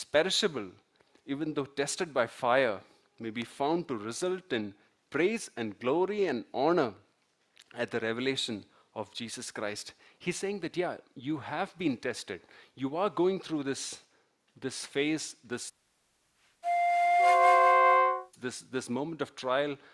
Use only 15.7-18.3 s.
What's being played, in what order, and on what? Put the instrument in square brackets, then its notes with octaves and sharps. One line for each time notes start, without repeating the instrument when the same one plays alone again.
[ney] F5
[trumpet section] F#4 C5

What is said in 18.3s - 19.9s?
this, this moment of trial